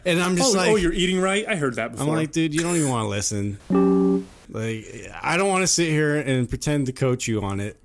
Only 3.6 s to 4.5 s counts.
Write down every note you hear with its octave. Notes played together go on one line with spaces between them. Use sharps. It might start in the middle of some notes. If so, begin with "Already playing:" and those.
F#3 C#4 G4